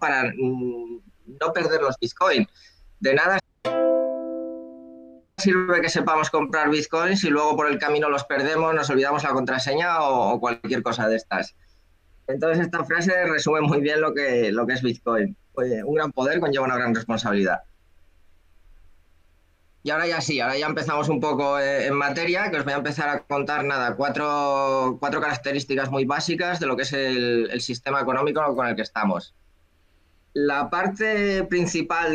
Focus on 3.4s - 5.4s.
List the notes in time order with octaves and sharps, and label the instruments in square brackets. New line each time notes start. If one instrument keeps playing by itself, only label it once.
[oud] C4 E4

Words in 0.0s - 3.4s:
para mm, no perder los bitcoins. De nada